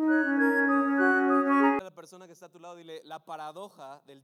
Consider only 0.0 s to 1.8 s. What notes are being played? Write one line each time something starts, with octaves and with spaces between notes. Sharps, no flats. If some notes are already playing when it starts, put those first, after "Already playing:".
Already playing: D#4
C#5 F#6
C#4
A#4 G#6
C#4
C#5 D#6
C#4
F#4 F#6
C#4
C#5 D#6
C#4
C#6
G#4 A#5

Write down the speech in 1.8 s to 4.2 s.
a la persona que está a tu lado, dile la paradoja del